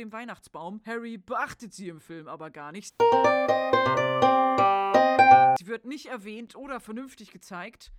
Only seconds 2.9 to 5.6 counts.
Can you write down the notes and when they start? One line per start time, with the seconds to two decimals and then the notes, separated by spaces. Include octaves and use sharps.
3.00 A#4
3.12 C4
3.24 D5
3.48 C4 D#5
3.73 C5
3.86 C3
3.97 D5
4.22 C4
4.58 G3
4.94 C4 D#5
5.19 G5
5.31 C3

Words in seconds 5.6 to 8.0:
Sie wird nicht erwähnt oder vernünftig gezeigt.